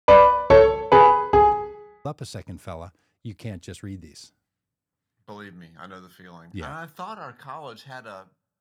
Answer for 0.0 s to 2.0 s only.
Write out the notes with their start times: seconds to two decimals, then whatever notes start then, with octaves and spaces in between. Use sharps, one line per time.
0.08 B4 D5
0.50 A4 C#5
0.92 G#4 B4
1.33 G#4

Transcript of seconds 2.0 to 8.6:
up a second, fella, you can't just read these. Believe me, I know the feeling. Yeah. And I thought our college had a